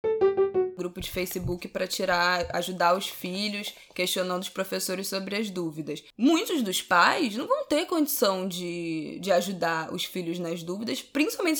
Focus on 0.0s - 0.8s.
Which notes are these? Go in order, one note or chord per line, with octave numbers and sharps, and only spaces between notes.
A4
G4
G4
F#4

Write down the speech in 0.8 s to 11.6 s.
grupo de Facebook para tirar, ajudar os filhos, questionando os professores sobre as dúvidas. Muitos dos pais não vão ter condição de, de ajudar os filhos nas dúvidas, principalmente